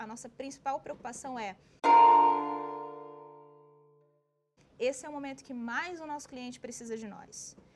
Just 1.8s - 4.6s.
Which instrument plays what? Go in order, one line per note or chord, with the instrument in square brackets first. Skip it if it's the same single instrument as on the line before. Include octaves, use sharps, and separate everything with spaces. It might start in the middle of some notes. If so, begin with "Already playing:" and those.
[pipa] D3 F4 A#4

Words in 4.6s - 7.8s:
esse é o momento que mais o nosso cliente precisa de nós.